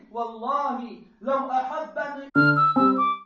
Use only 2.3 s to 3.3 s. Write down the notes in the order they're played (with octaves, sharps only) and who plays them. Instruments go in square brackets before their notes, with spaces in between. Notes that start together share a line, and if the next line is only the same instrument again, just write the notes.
[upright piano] D3 [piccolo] F6
[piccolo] E6
[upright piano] G3 C4 [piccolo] E6
[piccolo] D6